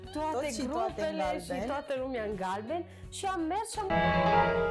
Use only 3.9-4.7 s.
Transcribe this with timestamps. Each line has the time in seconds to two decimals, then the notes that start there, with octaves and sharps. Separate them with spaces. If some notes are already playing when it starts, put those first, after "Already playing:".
Already playing: F2 E3 G#3 E4 E5
4.04 C#5
4.26 G#4
4.33 A#4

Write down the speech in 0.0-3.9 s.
toate Tot grupele și, toate și toată lumea în galben și am mers și am